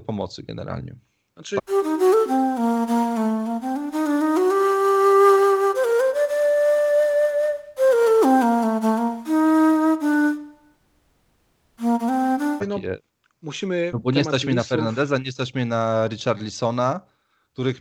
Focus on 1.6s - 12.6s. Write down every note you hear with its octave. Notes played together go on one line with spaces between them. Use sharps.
G4
D#4
F#4
A4
C4
A#3
A#3
A3
A#3
C4
D4
D#4
D4
D#4
F#4
G4
C5
A#4
C5
D5
D5
C5
A#4
A4
C4
A#3
A3
A3
A#3
D#4
D4
A#3
A#3
C4
D4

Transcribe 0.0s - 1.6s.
pomocy generalnie. Znaczy,